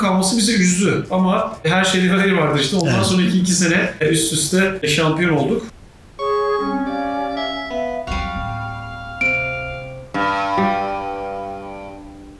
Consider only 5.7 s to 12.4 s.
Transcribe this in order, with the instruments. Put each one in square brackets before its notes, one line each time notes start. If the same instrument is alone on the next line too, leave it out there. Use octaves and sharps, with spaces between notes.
[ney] G#4 [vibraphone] C#5 [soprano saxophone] C#6
[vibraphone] G3 C4 [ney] C#4
[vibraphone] G4 F5 [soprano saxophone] D5
[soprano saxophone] E5
[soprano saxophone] B3 [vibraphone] E5 F5
[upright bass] F2 F#3 [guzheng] G3 F#4 [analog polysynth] F5
[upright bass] D1
[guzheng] C3 [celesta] D7
[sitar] G2
[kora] G3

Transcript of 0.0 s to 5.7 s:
kalması bize üzdü. Ama her şeyde hayır vardır işte. Ondan evet. sonraki iki sene üst üste şampiyon olduk.